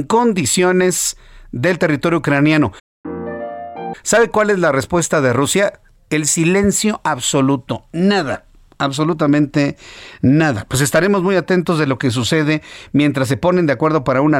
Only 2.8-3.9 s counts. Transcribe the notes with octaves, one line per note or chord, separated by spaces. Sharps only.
F2 F3 A#3
D5
F5
F3 A#3 G5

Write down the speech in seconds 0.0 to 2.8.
condiciones del territorio ucraniano.